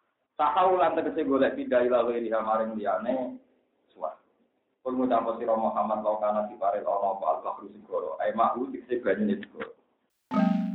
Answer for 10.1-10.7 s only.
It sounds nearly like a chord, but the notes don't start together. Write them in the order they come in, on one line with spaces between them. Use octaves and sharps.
C4 G#3 F#3 A#3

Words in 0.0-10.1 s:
Tahu lan tegese golek pindah ila wiri maring liyane suat. Kul mutapa sira Muhammad kau kana diparel ana apa al-bahru segoro. Ai mahu dikse banyune segoro.